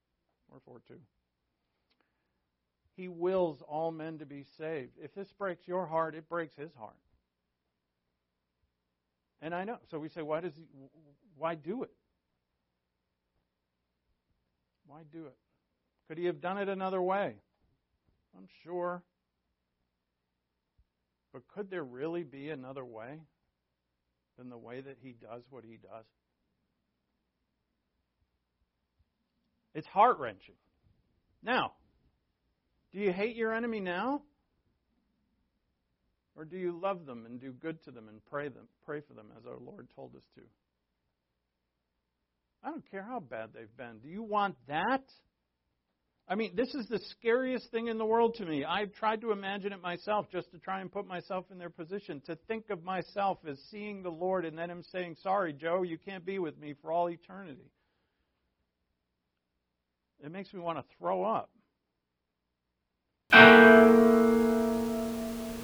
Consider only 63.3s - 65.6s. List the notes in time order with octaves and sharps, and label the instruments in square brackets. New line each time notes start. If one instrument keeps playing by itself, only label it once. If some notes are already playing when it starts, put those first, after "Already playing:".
[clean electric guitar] A3 A#3 E4 G#4 F#5 G5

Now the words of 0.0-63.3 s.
or 4 2. He wills all men to be saved. If this breaks your heart, it breaks his heart. And I know. So we say, why does he why do it? Why do it? Could he have done it another way? I'm sure. But could there really be another way than the way that he does what he does? It's heart wrenching. Now, do you hate your enemy now? Or do you love them and do good to them and pray them pray for them as our Lord told us to? I don't care how bad they've been. Do you want that? I mean, this is the scariest thing in the world to me. I've tried to imagine it myself just to try and put myself in their position. To think of myself as seeing the Lord and then Him saying, Sorry, Joe, you can't be with me for all eternity. It makes me want to throw up.